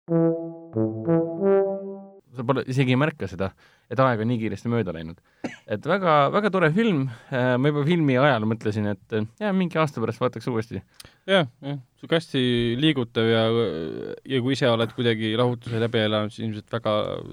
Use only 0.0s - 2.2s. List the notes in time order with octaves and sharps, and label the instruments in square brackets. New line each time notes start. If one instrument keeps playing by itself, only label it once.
[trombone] E3
A2
E3
G3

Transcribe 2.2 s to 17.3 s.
sa pole, isegi ei märka seda, et aeg on nii kiiresti mööda läinud. et väga, väga tore film, ma juba filmi ajal mõtlesin, et jah, mingi aasta pärast vaataks uuesti. jah, jah, niisugune hästi liigutav ja, ja kui ise oled kuidagi lahutuse läbi elanud, siis ilmselt väga,